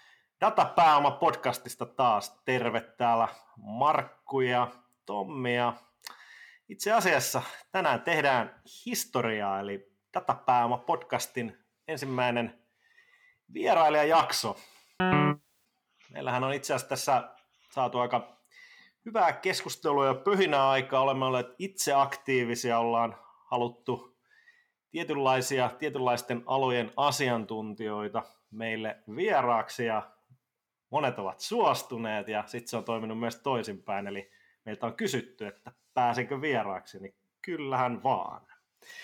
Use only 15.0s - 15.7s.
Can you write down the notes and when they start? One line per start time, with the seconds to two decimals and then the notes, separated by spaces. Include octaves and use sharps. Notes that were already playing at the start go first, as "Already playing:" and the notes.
Already playing: F#3
15.12 D3